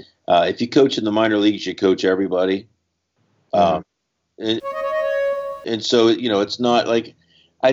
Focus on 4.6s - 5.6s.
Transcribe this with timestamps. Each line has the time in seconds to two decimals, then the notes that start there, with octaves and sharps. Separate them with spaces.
4.64 C#5
4.73 D#5
4.82 C#5
4.91 D#5
5.01 C#5